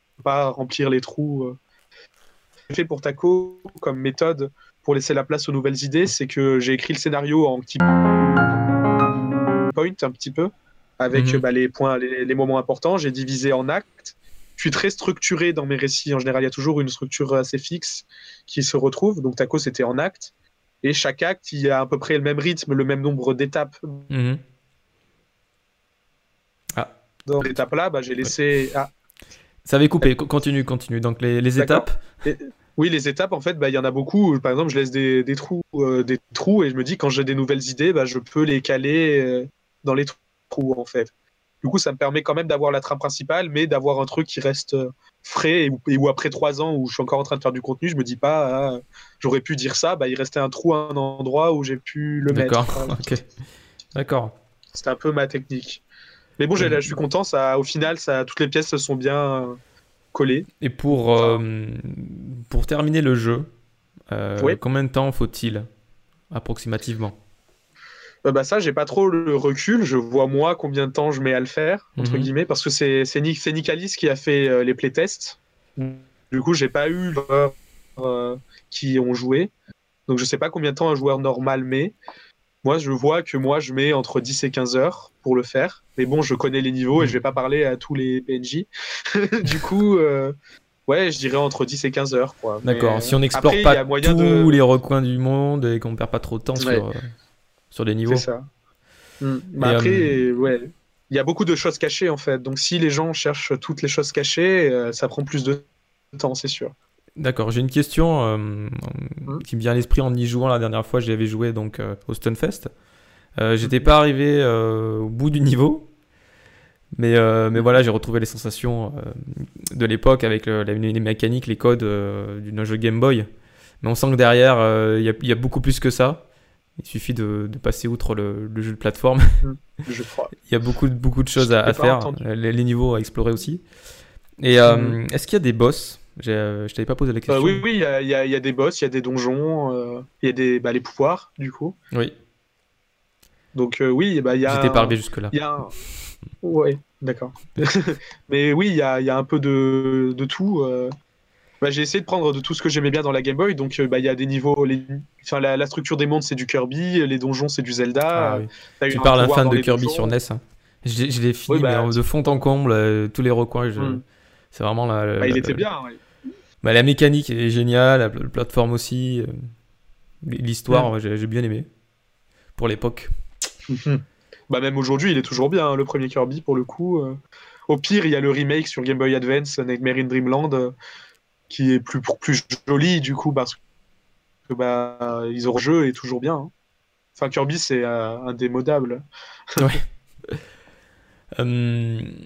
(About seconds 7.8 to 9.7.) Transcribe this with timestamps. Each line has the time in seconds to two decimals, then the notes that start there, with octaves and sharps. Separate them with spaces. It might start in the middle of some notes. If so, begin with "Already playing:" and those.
Already playing: F2 F6
7.88 C4
8.05 G#3
8.21 C#3
8.36 A#2 F6
8.53 A#2
8.68 C#4
8.84 G#3
8.99 C3 D#6
9.16 C3
9.31 C#4
9.47 G3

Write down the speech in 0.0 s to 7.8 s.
pas remplir les trous. euh. J'ai fait pour Taco comme méthode pour laisser la place aux nouvelles idées, c'est que j'ai écrit le scénario en key